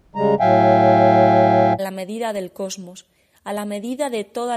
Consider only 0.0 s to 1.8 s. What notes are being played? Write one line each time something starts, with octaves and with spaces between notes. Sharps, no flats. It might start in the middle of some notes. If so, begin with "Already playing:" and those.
C#3 G3 G#3 A#5
A2 F#3 E5 F5 G5 G#5